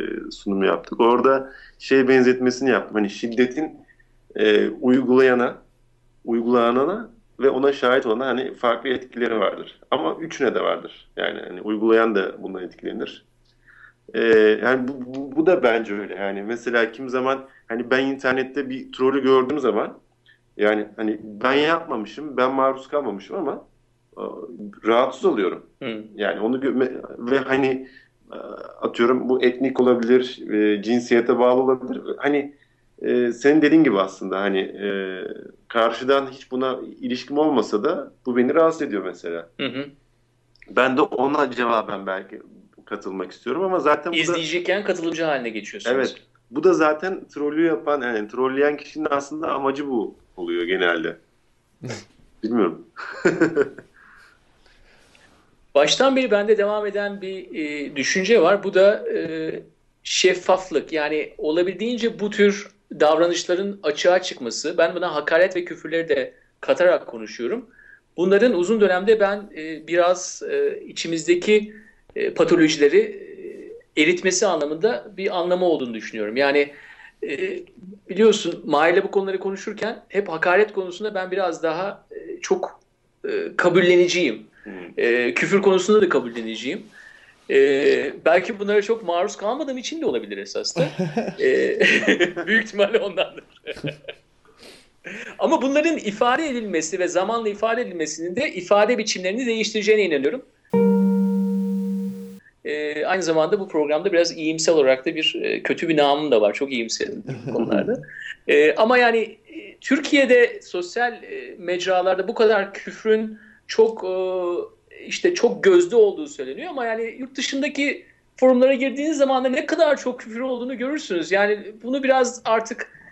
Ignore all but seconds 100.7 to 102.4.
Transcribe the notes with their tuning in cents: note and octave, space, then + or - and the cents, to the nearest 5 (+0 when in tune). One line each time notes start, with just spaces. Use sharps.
G3 -15 A#4 +0